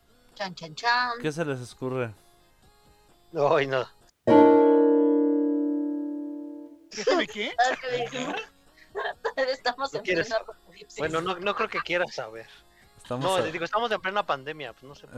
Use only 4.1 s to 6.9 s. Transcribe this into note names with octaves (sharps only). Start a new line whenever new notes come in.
D4 E4 A#4 C#5 D#5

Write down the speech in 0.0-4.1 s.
chan, chan, chan. ¿Qué se les ocurre? Ay, no.